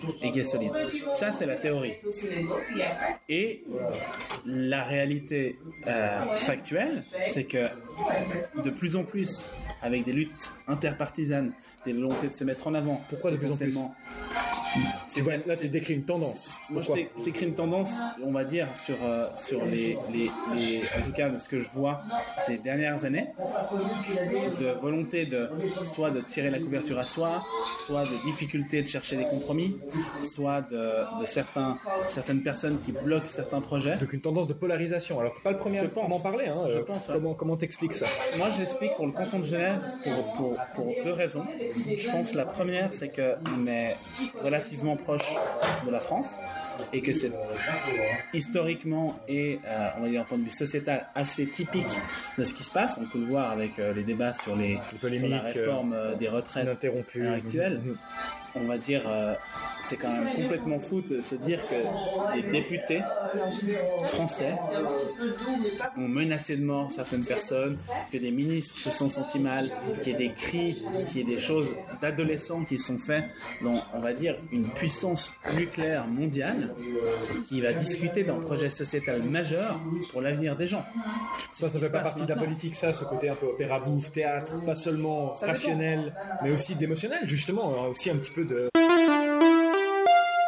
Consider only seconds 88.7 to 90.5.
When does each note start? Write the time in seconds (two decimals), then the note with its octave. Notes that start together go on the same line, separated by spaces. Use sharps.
88.75 E4
88.89 F4
88.97 E4
89.08 D4
89.41 E4
89.74 G4
90.06 F5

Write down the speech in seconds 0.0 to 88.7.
et qui est solide. Ça, c'est la théorie. Et la réalité euh, factuelle, c'est que de plus en plus, avec des luttes interpartisanes, des volontés de se mettre en avant, pourquoi de plus en plus? Là, tu décris une tendance. Moi, je décris une tendance, on va dire, sur, euh, sur les, les, les, en tout cas, de ce que je vois ces dernières années, de volonté de, soit de tirer la couverture à soi, soit de difficulté de chercher des compromis, soit de, de certains, certaines personnes qui bloquent certains projets. Donc une tendance de polarisation. Alors, tu pas le premier à m'en parler. Hein, je euh, pense, Comment comment t'expliques ça? Moi, j'explique pour le canton de Genève pour, pour, pour deux raisons. Je pense la première, c'est qu'on est relativement proche de la France et que c'est historiquement et euh, on va dire d'un point de vue sociétal assez typique de ce qui se passe. On peut le voir avec euh, les débats sur les, sur la réforme euh, des retraites actuelles. Mhm. On va dire c'est quand même complètement fou de se dire que des députés français ont menacé de mort certaines personnes, que des ministres se sont sentis mal, qu'il y ait des cris, qu'il y ait des choses d'adolescents qui sont faits dans, on va dire, une puissance nucléaire mondiale qui va discuter d'un projet sociétal majeur pour l'avenir des gens. Ça, ça fait pas partie de la politique, ça, ce côté un peu opéra bouffe, théâtre, pas seulement rationnel, mais aussi d'émotionnel, justement, hein, aussi un petit peu de...